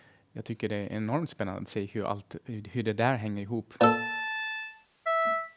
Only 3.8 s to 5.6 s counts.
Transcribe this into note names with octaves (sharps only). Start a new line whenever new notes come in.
A#2 A4 A5
E5